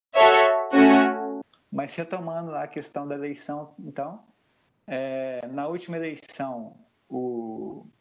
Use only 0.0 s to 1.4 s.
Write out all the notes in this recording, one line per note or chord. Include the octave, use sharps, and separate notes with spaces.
F#4 A4 C#5 E5
A3 C#4 F#4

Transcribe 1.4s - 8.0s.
Mas retomando lá a questão da eleição, então, é, na última eleição, o,